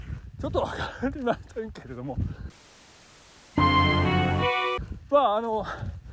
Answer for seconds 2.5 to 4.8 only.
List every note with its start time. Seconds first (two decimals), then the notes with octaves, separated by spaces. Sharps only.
3.58 F#1 F2 D4 C6
4.08 F#4
4.38 F#4 B4 D6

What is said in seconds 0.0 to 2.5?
ちょっとわかりませんけれども。